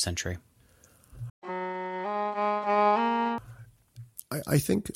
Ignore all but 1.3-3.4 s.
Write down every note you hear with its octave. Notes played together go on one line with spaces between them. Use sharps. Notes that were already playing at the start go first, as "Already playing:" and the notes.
F#3
G#3
G#3
G#3
A#3